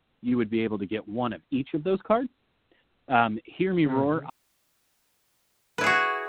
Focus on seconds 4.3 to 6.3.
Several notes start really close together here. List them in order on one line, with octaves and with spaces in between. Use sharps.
B4 E4 G#4 F#4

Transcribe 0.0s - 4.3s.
you would be able to get one of each of those cards. Um, Hear Me Roar Mm-hmm.